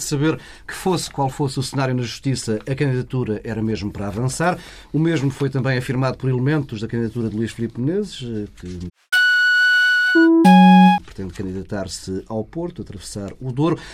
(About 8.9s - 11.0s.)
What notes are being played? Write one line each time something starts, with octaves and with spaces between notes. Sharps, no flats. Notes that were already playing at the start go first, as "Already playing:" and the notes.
F#6
E4
F#3 G#5